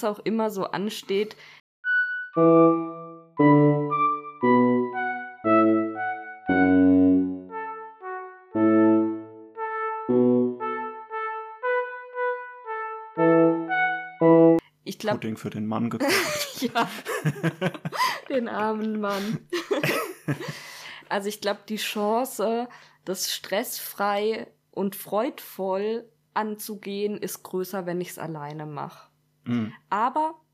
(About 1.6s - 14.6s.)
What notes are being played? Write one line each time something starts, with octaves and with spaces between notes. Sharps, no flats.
F#6
E3 D6
D3 B5
D6
B2 B5
F#5
A2 E5
F#5
F#2 F#5
A4
F#4
A2 A4
A4
B2
A4
A4
B4
B4
A4
E3 A4
F#5
E3 B5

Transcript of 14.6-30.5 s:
Ich glaube. Pudding für den Mann gekocht. ja. den armen Mann. also ich glaube, die Chance, das stressfrei und freudvoll anzugehen, ist größer, wenn ich es alleine mache. Mhm. Aber